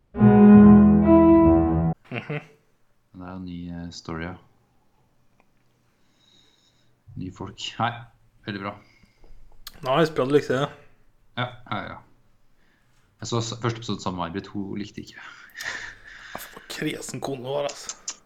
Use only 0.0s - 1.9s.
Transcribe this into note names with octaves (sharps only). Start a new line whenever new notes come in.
B2 G#3
E2
E4
E2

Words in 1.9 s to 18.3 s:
Mhm. Men Det er jo en ny eh, story, ja. Nye folk. Nei, veldig bra. Nice, bra du likte det. Ja, ja, ja. Jeg så første episode sammen med May-Britt. Hun likte ikke. Kresen kone var, altså.